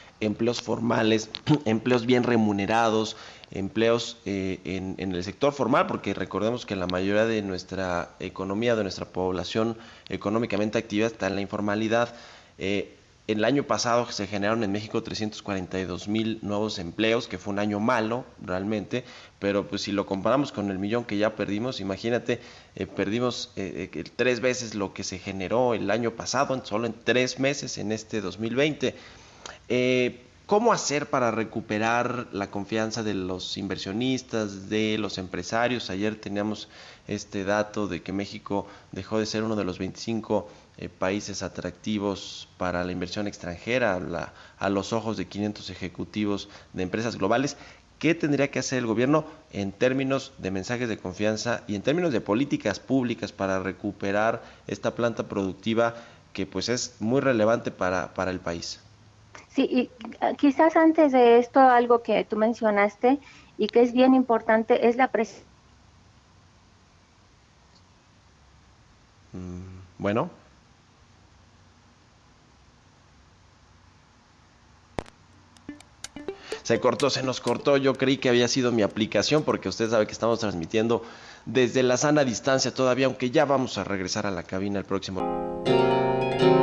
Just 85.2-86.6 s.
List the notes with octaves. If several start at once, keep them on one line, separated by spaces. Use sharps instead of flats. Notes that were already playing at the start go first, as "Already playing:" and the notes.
Already playing: F3 G#3 C4
C3 F#3 A#3 F5
F#5
F#5
G#5
F5
C3 D#3 F#3 C4 F#5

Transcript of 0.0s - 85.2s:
empleos formales, empleos bien remunerados, empleos eh, en, el sector formal, porque recordemos que la mayoría de nuestra economía, de nuestra población económicamente activa está en la informalidad. Eh, el año pasado se generaron en México 342 mil nuevos empleos, que fue un año malo realmente, pero pues si lo comparamos con el millón que ya perdimos, imagínate, eh, perdimos tres veces lo que se generó el año pasado, solo en tres meses en este 2020. ¿Cómo hacer para recuperar la confianza de los inversionistas, de los empresarios? Ayer teníamos este dato de que México dejó de ser uno de los 25 eh, países atractivos para la inversión extranjera a los ojos de 500 ejecutivos de empresas globales. ¿Qué tendría que hacer el gobierno en términos de mensajes de confianza y en términos de políticas públicas para recuperar esta planta productiva que pues es muy relevante para, para el país? Sí, y ah, quizás antes de esto, algo que tú mencionaste y que es bien importante es la presencia. Mm, bueno. Se cortó, se nos cortó. Yo creí que había sido mi aplicación porque usted sabe que estamos transmitiendo desde la sana distancia todavía, aunque ya vamos a regresar a la cabina el próximo